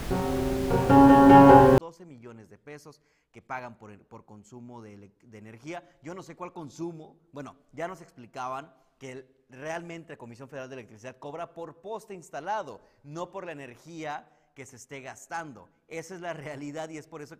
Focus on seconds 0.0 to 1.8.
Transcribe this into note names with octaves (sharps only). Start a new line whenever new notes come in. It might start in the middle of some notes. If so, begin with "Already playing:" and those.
C3 F#3
C3 F#3 A#3
C#3 C#4
C#3 C#4
A#2 C#3 F#3 C#4
C3 C4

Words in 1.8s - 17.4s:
12 millones de pesos que pagan por, por consumo de energía. Yo no sé cuál consumo, bueno, ya nos explicaban que realmente la Comisión Federal de Electricidad cobra por poste instalado, no por la energía que se esté gastando. Esa es la realidad y es por eso